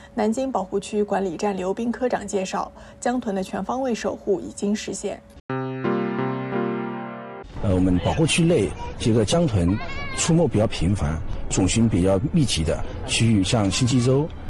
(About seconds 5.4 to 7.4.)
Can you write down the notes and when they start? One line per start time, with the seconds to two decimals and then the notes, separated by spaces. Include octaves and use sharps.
5.49 C3
5.84 G3 A#3 F4
6.18 C3
6.52 G3 A#3 F4